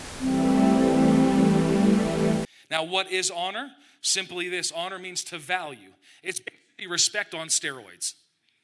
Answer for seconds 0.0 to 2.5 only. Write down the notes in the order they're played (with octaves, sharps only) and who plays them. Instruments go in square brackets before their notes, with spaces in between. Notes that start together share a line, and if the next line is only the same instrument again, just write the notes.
[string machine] E3 G3 A3 [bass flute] C4